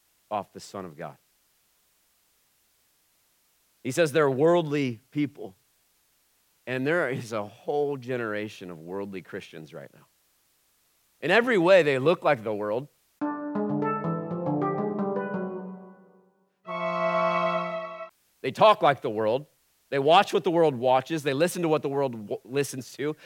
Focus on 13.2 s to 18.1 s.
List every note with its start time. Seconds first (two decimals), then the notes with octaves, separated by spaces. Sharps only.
13.21 D4
13.55 G#3
13.69 D3
13.82 A4
14.04 E3
14.31 F3
14.46 D3
14.62 G4
14.78 G#3
14.99 G3
15.16 B4
15.34 F#3
16.68 F3 E5 C#6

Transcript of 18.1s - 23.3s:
they talk like the world, they watch what the world watches, they listen to what the world w- listens to,